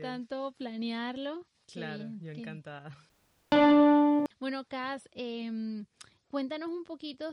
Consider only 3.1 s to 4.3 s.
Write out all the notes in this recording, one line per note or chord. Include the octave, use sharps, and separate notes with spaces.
D4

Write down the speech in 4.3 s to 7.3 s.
Bueno, Cas, em, cuéntanos un poquito